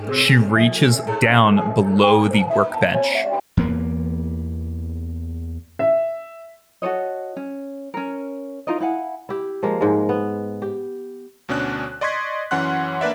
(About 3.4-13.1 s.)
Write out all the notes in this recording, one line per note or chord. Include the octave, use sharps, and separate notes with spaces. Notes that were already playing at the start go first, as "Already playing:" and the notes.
E2 A#3
E5
F#4 A4 C#5 D#5
C#4
C#4 A#4
D#4 F4 A#4 D#5
E4 F5 F#5 G#5
E4 G4
F3 G#3 A#3
G#2 G#3
B3
G4
D2 B2 C#4 D4 F#6
D5 D#5 C6 C#6 G#6 B6
F#2 E3 C#4 F#5 C6 F#6
A#3 D4 B4 D5 E5